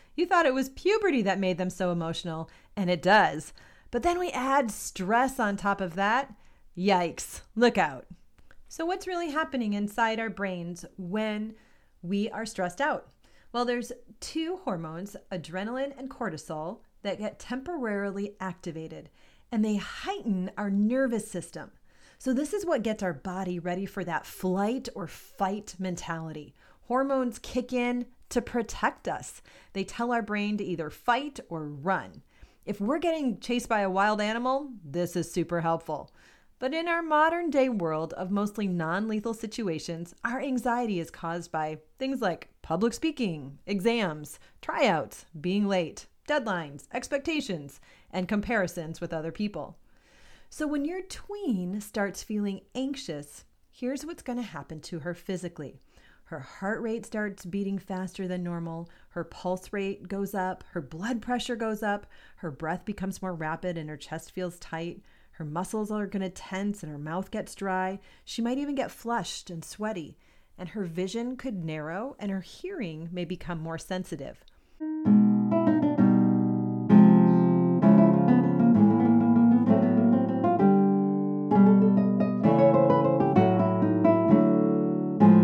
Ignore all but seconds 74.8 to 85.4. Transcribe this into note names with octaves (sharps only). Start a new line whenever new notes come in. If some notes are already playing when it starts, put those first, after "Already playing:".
Already playing: D#4
B2 G#3
E4
D#4
D4
B2 G3 D#4
C3 F3 G#3
C#3 F3 G#3 E4
E4
F4
B3
B3
A#3
A2 E3 G#3 A3
A#3
B3
A#3
A#3
A#3
B3
A2 F#3 A3 C4
B3
A#3
C4
C4
F4
D3 G3 G4
B2 G3 G#4
A4
A4
D#5
D#5
C#3 E3 A3 D5
C#5
C5
B4
C5
G4
A2 F#3 A3 F#4
E4
D#4
E4
D3 F#3 A3
A2 F3 G#3 G#4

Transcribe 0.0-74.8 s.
You thought it was puberty that made them so emotional, and it does. But then we add stress on top of that. Yikes, look out. So, what's really happening inside our brains when we are stressed out? Well, there's two hormones, adrenaline and cortisol, that get temporarily activated and they heighten our nervous system. So, this is what gets our body ready for that flight or fight mentality. Hormones kick in to protect us, they tell our brain to either fight or run. If we're getting chased by a wild animal, this is super helpful. But in our modern day world of mostly non lethal situations, our anxiety is caused by things like public speaking, exams, tryouts, being late, deadlines, expectations, and comparisons with other people. So when your tween starts feeling anxious, here's what's going to happen to her physically. Her heart rate starts beating faster than normal. Her pulse rate goes up. Her blood pressure goes up. Her breath becomes more rapid and her chest feels tight. Her muscles are going to tense and her mouth gets dry. She might even get flushed and sweaty. And her vision could narrow and her hearing may become more sensitive.